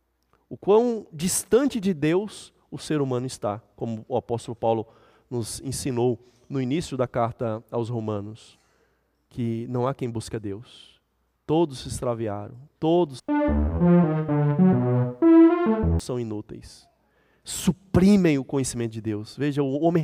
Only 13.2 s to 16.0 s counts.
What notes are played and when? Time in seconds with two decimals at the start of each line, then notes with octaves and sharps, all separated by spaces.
13.28 D4
13.48 D2
13.67 E2
13.80 F3
14.03 D#3
14.28 D3
14.59 F#3
14.73 B2
15.22 E4
15.50 F4
15.66 A3
15.83 E2